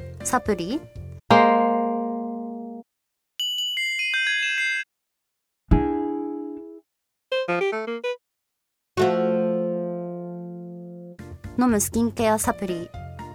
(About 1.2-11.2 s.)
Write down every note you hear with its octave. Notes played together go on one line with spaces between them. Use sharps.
G#3 A#3 C5
F#7
F#7
C7
D#7
G6
G#6
E7
C7
D4 E4 G#4
C5
F3
G4
A3
A#3
B4
F3 A3 F#4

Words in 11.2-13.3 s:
飲むスキンケアサプリ